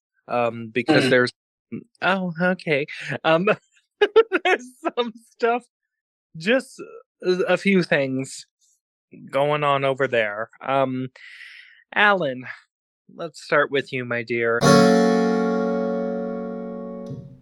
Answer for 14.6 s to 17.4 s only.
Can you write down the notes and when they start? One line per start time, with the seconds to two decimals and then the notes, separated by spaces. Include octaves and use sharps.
14.61 F#3 A#3 C#4 A4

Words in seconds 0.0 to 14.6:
Um, because mm. there's oh, okay. Um there's some stuff just a few things going on over there. Um Alan, let's start with you, my dear.